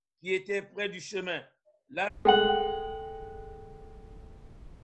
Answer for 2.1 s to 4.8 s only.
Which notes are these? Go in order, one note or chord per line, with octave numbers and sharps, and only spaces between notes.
G#3 A4 F#5 G5 F#7